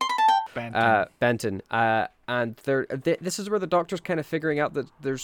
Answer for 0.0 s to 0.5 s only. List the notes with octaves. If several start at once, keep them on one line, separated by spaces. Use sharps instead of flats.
C6
B5
A5
G5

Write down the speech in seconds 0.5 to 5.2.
Benton. Uh, Benton. Uh, and they're, th- this is where the Doctor's kind of figuring out that there's